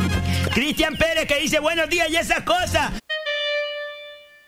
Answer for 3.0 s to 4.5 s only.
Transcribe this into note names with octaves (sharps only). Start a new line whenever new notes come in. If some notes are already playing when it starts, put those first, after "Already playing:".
D#5
D5